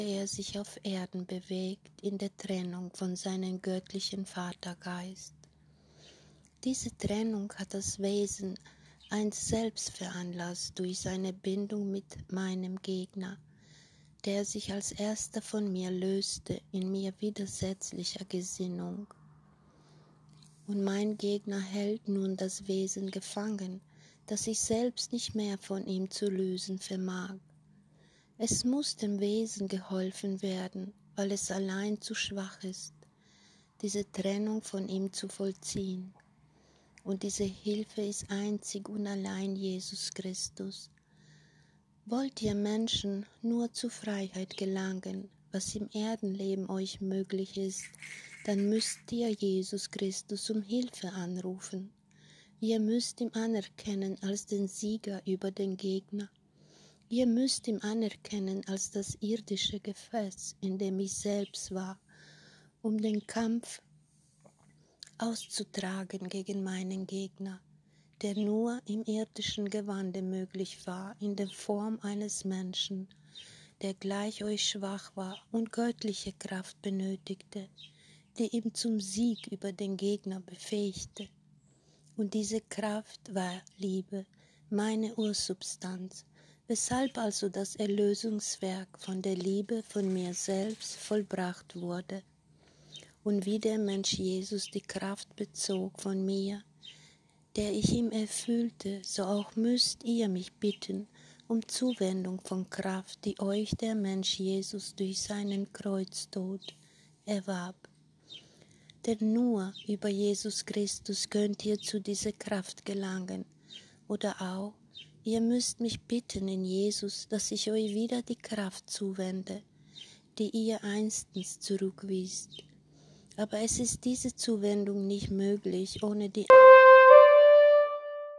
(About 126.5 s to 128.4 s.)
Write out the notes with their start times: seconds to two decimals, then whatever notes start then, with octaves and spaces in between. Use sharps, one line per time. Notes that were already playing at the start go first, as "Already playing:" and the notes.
Already playing: C5
127.11 D5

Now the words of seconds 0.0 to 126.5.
er sich auf Erden bewegt in der Trennung von seinem göttlichen Vatergeist. Diese Trennung hat das Wesen eins selbst veranlasst durch seine Bindung mit meinem Gegner, der sich als erster von mir löste in mir widersetzlicher Gesinnung und mein Gegner hält nun das Wesen gefangen, das ich selbst nicht mehr von ihm zu lösen vermag. Es muss dem Wesen geholfen werden, weil es allein zu schwach ist, diese Trennung von ihm zu vollziehen. Und diese Hilfe ist einzig und allein Jesus Christus. Wollt ihr Menschen nur zu Freiheit gelangen, was im Erdenleben euch möglich ist, dann müsst ihr Jesus Christus um Hilfe anrufen. Ihr müsst ihn anerkennen als den Sieger über den Gegner. Ihr müsst ihn anerkennen als das irdische Gefäß, in dem ich selbst war, um den Kampf auszutragen gegen meinen Gegner, der nur im irdischen Gewande möglich war, in der Form eines Menschen, der gleich euch schwach war und göttliche Kraft benötigte, die ihn zum Sieg über den Gegner befähigte. Und diese Kraft war Liebe, meine Ursubstanz, weshalb also das Erlösungswerk von der Liebe von mir selbst vollbracht wurde. Und wie der Mensch Jesus die Kraft bezog von mir, der ich ihm erfüllte, so auch müsst ihr mich bitten, um Zuwendung von Kraft, die euch der Mensch Jesus durch seinen Kreuztod erwarb. Denn nur über Jesus Christus könnt ihr zu dieser Kraft gelangen. Oder auch, ihr müsst mich bitten in Jesus, dass ich euch wieder die Kraft zuwende, die ihr einstens zurückwiest. Aber es ist diese Zuwendung nicht möglich ohne die